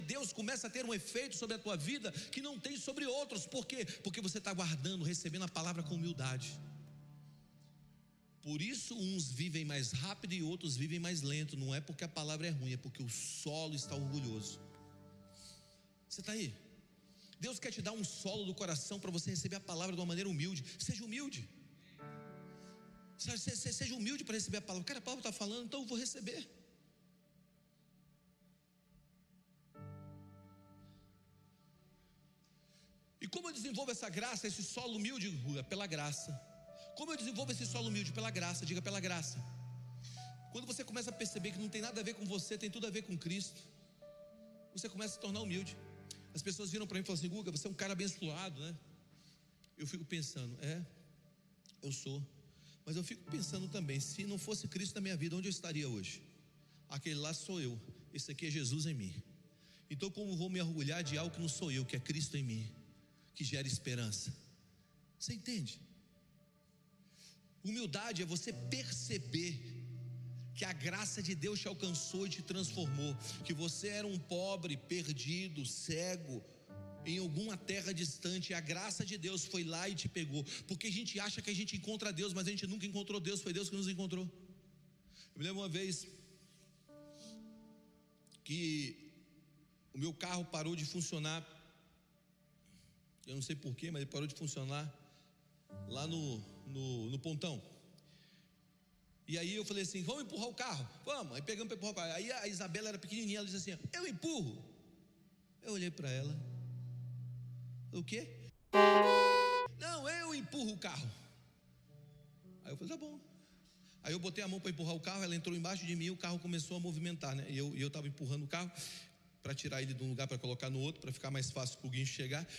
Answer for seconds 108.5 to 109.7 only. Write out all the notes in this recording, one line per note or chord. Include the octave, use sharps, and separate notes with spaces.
G#3 G4
B4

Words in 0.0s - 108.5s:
Deus começa a ter um efeito sobre a tua vida que não tem sobre outros. Por quê? Porque você está guardando, recebendo a palavra com humildade. Por isso, uns vivem mais rápido e outros vivem mais lento. Não é porque a palavra é ruim, é porque o solo está orgulhoso. Você está aí? Deus quer te dar um solo do coração para você receber a palavra de uma maneira humilde. Seja humilde. Seja humilde para receber a palavra. Cara, a palavra está falando, então eu vou receber. E como eu desenvolvo essa graça, esse solo humilde? Pela graça. Como eu desenvolvo esse solo humilde? Pela graça, diga pela graça. Quando você começa a perceber que não tem nada a ver com você, tem tudo a ver com Cristo, você começa a se tornar humilde. As pessoas viram para mim e falam assim: Guga, você é um cara abençoado, né? Eu fico pensando, é, eu sou. Mas eu fico pensando também, se não fosse Cristo na minha vida, onde eu estaria hoje? Aquele lá sou eu, esse aqui é Jesus em mim. Então, como vou me orgulhar de algo que não sou eu, que é Cristo em mim? que gera esperança. Você entende? Humildade é você perceber que a graça de Deus te alcançou e te transformou, que você era um pobre, perdido, cego, em alguma terra distante, e a graça de Deus foi lá e te pegou, porque a gente acha que a gente encontra Deus, mas a gente nunca encontrou Deus, foi Deus que nos encontrou. Eu me lembro uma vez que o meu carro parou de funcionar. Eu não sei porquê, mas ele parou de funcionar lá no, no, no pontão. E aí eu falei assim: vamos empurrar o carro? Vamos. Aí pegamos para empurrar o carro. Aí a Isabela era pequenininha, ela disse assim: eu empurro. Eu olhei para ela: o quê?